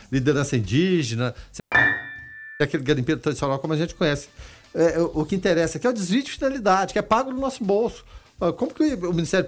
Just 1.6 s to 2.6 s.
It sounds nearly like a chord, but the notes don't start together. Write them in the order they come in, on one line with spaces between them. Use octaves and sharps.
D7 A6 A#6